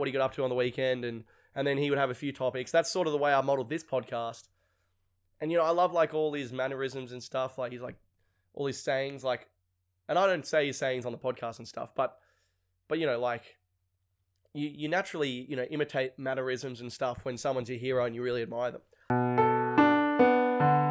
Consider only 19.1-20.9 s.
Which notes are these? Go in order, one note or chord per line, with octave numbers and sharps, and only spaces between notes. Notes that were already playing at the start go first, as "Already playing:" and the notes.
Already playing: B2
A4
D4
B3
D3